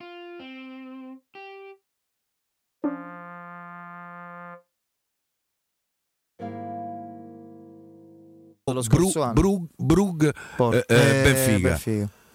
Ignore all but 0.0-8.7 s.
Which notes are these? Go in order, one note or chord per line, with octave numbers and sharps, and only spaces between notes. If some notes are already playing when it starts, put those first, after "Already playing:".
F4
C4
G4
F3 C#4 D4
G#2 D#3 G3 A#3 E4 F5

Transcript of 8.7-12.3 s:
dello scorso Bru- anno. Brug, Brug, eh, eh, eh, Benfica.